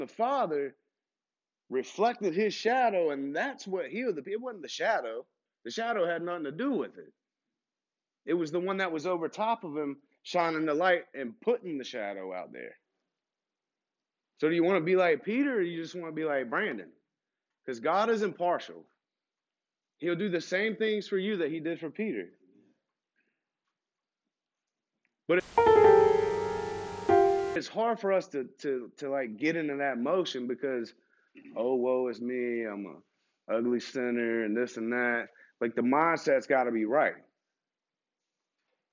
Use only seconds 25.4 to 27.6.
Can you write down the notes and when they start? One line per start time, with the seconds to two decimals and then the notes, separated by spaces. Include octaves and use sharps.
25.58 A#4
25.66 A4
25.76 G#4
25.84 G4 A4
27.09 F4 G4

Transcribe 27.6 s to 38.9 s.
it's hard for us to to to like get into that motion because, oh, woe is me, I'm a ugly sinner and this and that. Like the mindset's got to be right.